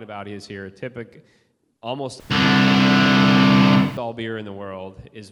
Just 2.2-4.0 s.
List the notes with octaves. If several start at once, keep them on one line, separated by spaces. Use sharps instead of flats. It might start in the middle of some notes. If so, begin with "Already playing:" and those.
C2 D3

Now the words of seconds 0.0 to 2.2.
about is here. Typical, almost